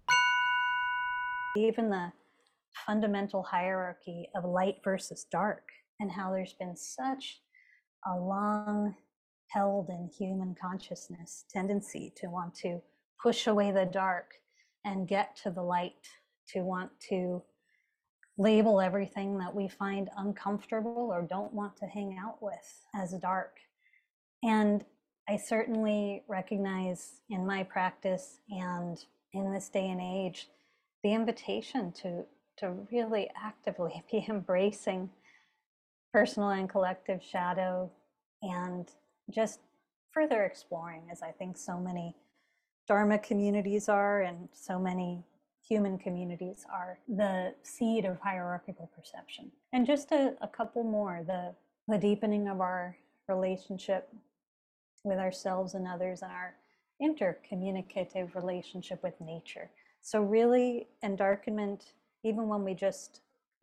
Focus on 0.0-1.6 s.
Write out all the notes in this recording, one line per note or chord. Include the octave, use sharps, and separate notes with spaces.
B5 F#6 C#7 F7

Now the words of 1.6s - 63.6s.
even the fundamental hierarchy of light versus dark and how there's been such a long held in human consciousness tendency to want to push away the dark and get to the light, to want to label everything that we find uncomfortable or don't want to hang out with as dark. And I certainly recognize in my practice and in this day and age the invitation to, to really actively be embracing personal and collective shadow and just further exploring, as I think so many Dharma communities are and so many human communities are, the seed of hierarchical perception. And just a, a couple more the, the deepening of our relationship with ourselves and others and our intercommunicative relationship with nature. So, really, endarkenment, even when we just